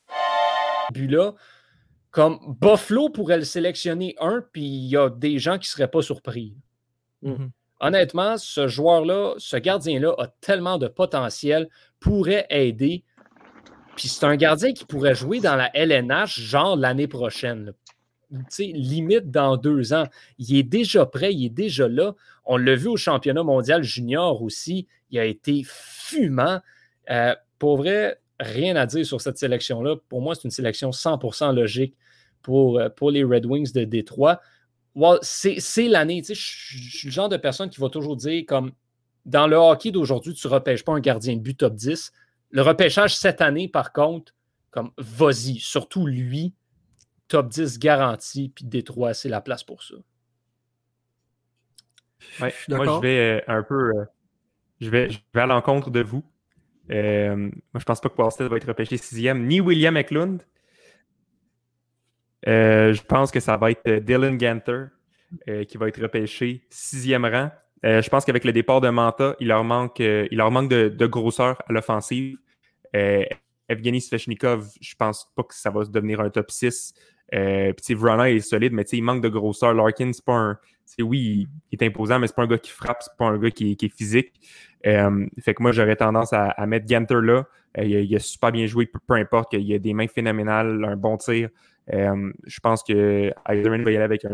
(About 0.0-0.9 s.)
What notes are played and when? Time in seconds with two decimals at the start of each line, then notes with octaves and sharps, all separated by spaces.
0.11 D5 D#5 F5 F#5 A5 C6